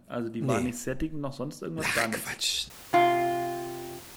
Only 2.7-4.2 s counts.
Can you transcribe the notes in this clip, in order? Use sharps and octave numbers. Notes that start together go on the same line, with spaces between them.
C3 F4